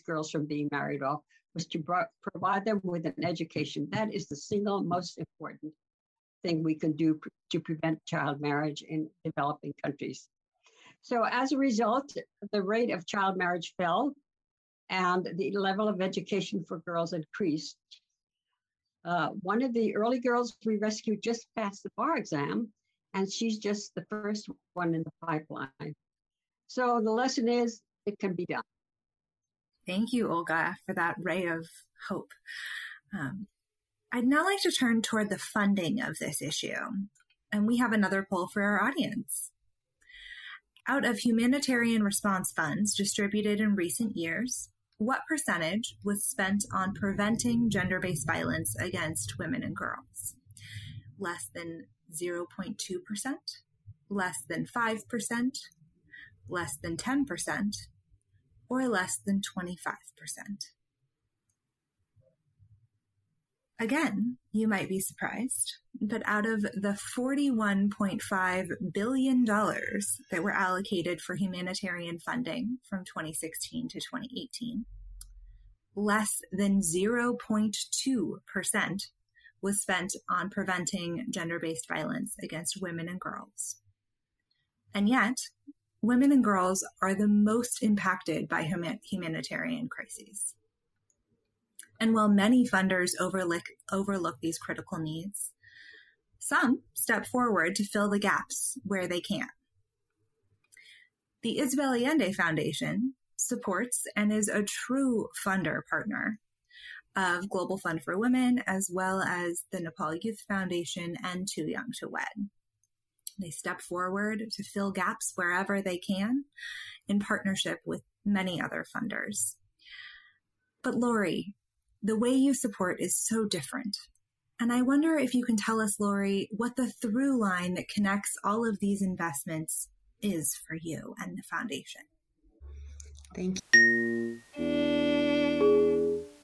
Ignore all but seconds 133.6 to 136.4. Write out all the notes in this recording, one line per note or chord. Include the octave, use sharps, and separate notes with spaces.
A#2 A#6
E2 D4
G#4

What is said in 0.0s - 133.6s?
girls from being married off was to pro- provide them with an education. That is the single most important thing we can do pr- to prevent child marriage in developing countries. So, as a result, the rate of child marriage fell and the level of education for girls increased. Uh, one of the early girls we rescued just passed the bar exam, and she's just the first one in the pipeline. So the lesson is it can be done. Thank you, Olga, for that ray of hope. Um, I'd now like to turn toward the funding of this issue. And we have another poll for our audience. Out of humanitarian response funds distributed in recent years, what percentage was spent on preventing gender based violence against women and girls? Less than 0.2%, less than 5%, less than 10%, or less than 25%. Again, you might be surprised, but out of the $41.5 billion that were allocated for humanitarian funding from 2016 to 2018, less than 0.2% was spent on preventing gender based violence against women and girls. And yet, women and girls are the most impacted by humanitarian crises. And while many funders overlook, overlook these critical needs, some step forward to fill the gaps where they can. The Isabel Allende Foundation supports and is a true funder partner of Global Fund for Women, as well as the Nepal Youth Foundation and Too Young to Wed. They step forward to fill gaps wherever they can in partnership with many other funders. But Lori, the way you support is so different. And I wonder if you can tell us, Lori, what the through line that connects all of these investments is for you and the foundation. Thank